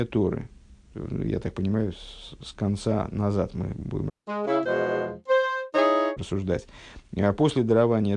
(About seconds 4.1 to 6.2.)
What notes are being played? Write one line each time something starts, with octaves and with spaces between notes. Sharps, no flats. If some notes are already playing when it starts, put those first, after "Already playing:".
G#3
C#3 E4
E2 B2 F3 G#3 C5
C5
D#4 E4 G#4 C#5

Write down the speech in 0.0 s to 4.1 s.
Торы, я так понимаю, с конца назад мы будем